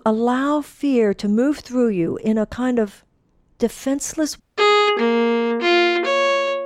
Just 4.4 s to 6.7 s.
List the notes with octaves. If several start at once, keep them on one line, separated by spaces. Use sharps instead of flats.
G#4
A#3
F4
C#5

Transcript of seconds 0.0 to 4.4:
allow fear to move through you in a kind of defenseless